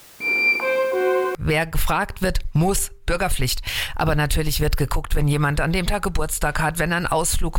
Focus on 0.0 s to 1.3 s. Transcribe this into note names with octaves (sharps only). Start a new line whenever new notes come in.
D7
C5
F#4 C5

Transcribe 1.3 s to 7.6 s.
Wer gefragt wird, muss Bürgerpflicht. Aber natürlich wird geguckt, wenn jemand an dem Tag Geburtstag hat, wenn er einen Ausflug